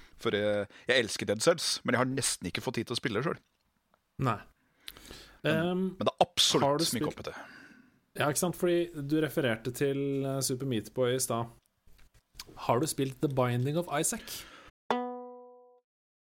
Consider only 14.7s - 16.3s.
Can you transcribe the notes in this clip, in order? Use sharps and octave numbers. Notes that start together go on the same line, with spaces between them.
B3